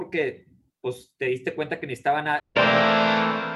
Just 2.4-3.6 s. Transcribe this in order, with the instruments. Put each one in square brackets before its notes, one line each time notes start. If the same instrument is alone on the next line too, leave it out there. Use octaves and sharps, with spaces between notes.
[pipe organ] E3 A3 [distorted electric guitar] A#3 D4 [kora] C4 D5 [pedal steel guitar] A#4 C5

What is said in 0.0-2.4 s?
porque pues, te diste cuenta que necesitaban